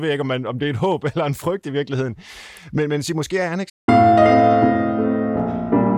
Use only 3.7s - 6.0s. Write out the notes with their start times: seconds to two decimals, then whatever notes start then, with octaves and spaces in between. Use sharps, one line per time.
3.88 A2 F5
4.17 D#5
4.25 A3 C4 F5
4.62 A2
4.98 A3 C4
5.35 A#1
5.72 A#2 G3 A#3 D4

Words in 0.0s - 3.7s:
ved jeg ikke, om, man, om det er et håb eller en frygt i virkeligheden, men, men sig, måske er han ikke